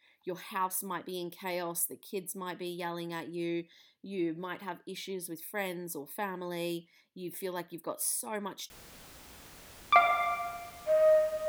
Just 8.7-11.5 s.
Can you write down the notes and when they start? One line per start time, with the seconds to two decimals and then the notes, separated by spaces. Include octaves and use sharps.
9.92 F5 D6
10.87 D#5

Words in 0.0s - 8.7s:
Your house might be in chaos, the kids might be yelling at you, you might have issues with friends or family, you feel like you've got so much